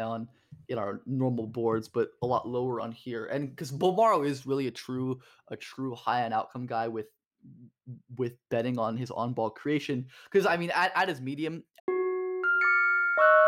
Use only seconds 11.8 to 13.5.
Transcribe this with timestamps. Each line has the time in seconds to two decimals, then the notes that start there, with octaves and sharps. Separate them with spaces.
11.88 F#4
12.44 F6
12.61 D6 F6 A6 C#7
13.17 D#5 C#6 E6 F#6